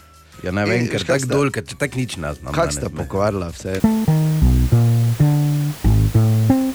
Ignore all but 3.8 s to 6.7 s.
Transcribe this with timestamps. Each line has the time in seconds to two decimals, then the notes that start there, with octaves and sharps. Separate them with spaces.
3.84 A3
4.08 D#3
4.42 B1
4.72 A#2
5.20 D3
5.84 G#1
6.15 A2
6.50 C4